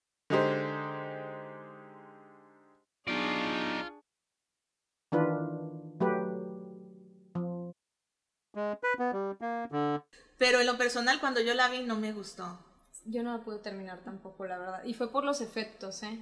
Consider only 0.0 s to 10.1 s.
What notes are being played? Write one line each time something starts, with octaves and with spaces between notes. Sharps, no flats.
D3 G#3 D#4 G4 C5
B1 D4 D#4 F4 G#4 D5 C#6
D#3 E3 D4 F4 B4
F#3 A3 G4 B4
F3
G#3
B4
B3
G3
A#3
D3